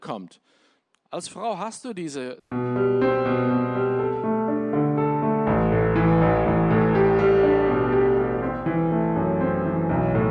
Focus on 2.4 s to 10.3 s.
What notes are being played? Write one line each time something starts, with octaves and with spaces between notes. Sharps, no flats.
B2
G3
C4
B2
B2
G3
A4
A3
D4
D3
A4
A3
A1
A2
E3
A1
A1
A2
G4
G3
D4
B2
G4
G3
C4
E3
A3
F#2
C4
E3
B1
A2